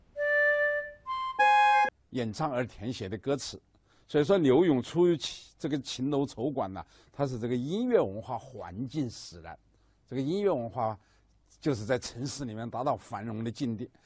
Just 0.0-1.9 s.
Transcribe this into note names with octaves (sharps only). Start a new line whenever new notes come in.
D5
C6
C5 G#5